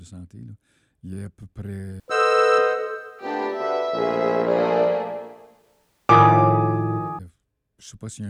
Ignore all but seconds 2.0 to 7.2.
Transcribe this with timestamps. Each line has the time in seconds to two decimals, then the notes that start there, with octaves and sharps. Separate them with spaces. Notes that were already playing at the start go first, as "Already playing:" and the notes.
2.10 A4 B4 C5 D#5 F#5 E6
3.22 A#2 A3 B3 D4 G4
3.58 D3 F#4 B4 E5
3.94 A#1 B2 A3 G#4
4.46 G2 F3 A3 A#3 G#4 D5
6.09 A2 D#3 F3 G#5 D6 D#6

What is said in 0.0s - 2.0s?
de santé. Il y a à peu près,